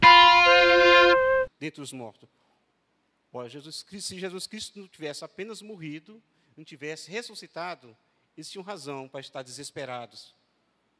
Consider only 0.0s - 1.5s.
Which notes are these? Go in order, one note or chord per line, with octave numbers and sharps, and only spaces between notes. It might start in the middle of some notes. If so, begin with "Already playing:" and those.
F4 B5
C5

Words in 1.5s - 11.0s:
dentre os mortos. Jesus Cristo, se Jesus Cristo não tivesse apenas morrido, não tivesse ressuscitado, eles tinham razão para estar desesperados.